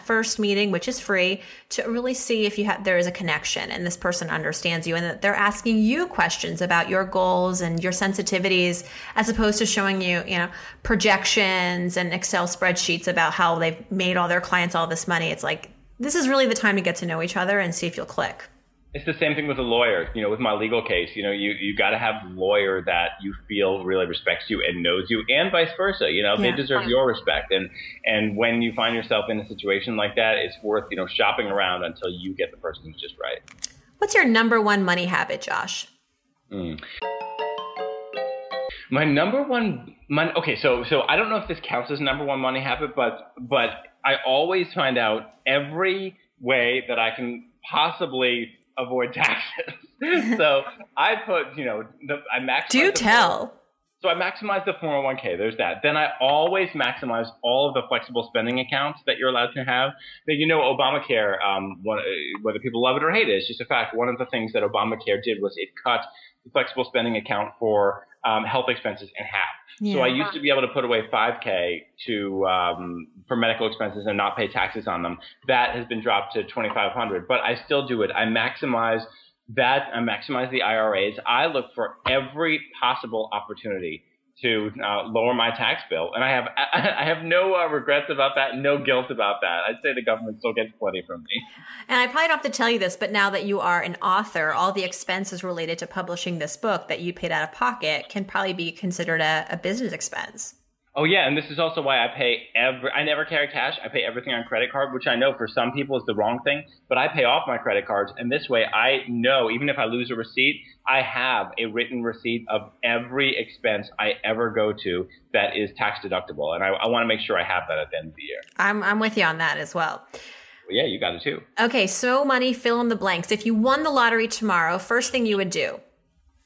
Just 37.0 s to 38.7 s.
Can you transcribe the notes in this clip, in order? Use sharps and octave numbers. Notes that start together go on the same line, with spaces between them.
A4 C#5 F5 A#5
A5
A4 D5 F5 A#5
C6
A4 C#5 F#5
G#4 C5 E5 G5
C5 E5 G5 C#6